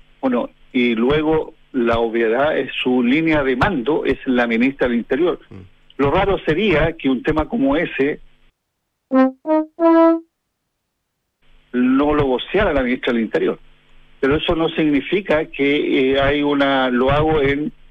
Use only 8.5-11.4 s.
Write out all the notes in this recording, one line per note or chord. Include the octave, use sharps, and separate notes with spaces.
C4
D#4
E4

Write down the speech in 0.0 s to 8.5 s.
Bueno, y luego la obviedad es su línea de mando, es la ministra del Interior. Lo raro sería que un tema como ese